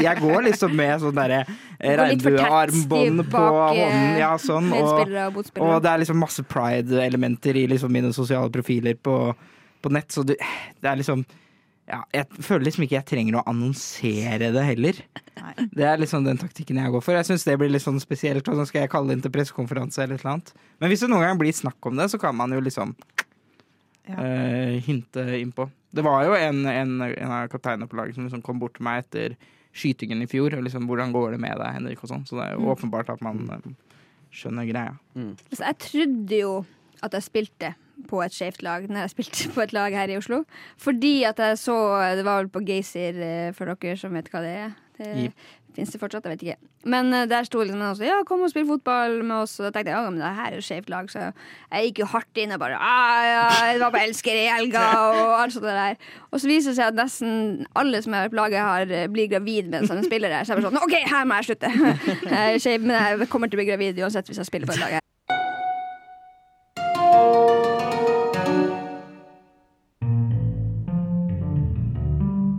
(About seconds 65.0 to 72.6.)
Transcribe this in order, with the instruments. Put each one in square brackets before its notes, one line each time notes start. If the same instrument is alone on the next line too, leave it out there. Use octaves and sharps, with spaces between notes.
[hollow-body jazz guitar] F#5
[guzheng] F5
F4
A#3
A#4
D5
D5
B3
A#4
D#5
F#3
D4
[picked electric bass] A#2
A1
F3
F#1
D3
D#1
A#1
D2
G3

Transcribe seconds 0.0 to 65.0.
Jeg går liksom med sånn derre eh, regnbuearmbånd på eh, hånden. Ja, sånn. Og og det er liksom masse pride-elementer i liksom mine sosiale profiler på, på nett. Så du, det er liksom ja, Jeg føler liksom ikke jeg trenger å annonsere det heller. Nei. Det er liksom den taktikken jeg går for. Jeg syns det blir litt sånn spesielt. Og så skal jeg kalle inn til pressekonferanse eller et eller annet. Men hvis det noen gang blir snakk om det, så kan man jo liksom Ja. uh, hinte innpå. Det var jo en, en, en av kapteinene på laget som liksom kom bort til meg etter skytingen i fjor. Og liksom, 'Hvordan går det med deg, Henrik?' og sånn. Så det er jo Mm. åpenbart at man uh, skjønner greia. Altså, jeg trodde jo at jeg spilte på et skjevt lag når jeg spilte på et lag her i Oslo. Fordi at jeg så Det var vel på Geysir, eh, for dere som vet hva det er. Det. Fins det fortsatt? Jeg vet ikke. Men eh, der sto liksom også, ja, kom og spill fotball med oss. Og da tenkte jeg ja, men det her er et skjevt lag, så jeg gikk jo hardt inn og bare ja, det var på Elsker i helga og alt sånt der. Og så viser det seg at nesten alle som er på laget, har, eh, blir gravid med en sånn spiller her. Så jeg bare sånn OK, her må jeg slutte. Skeiv, men jeg kommer til å bli gravid uansett hvis jeg spiller på et lag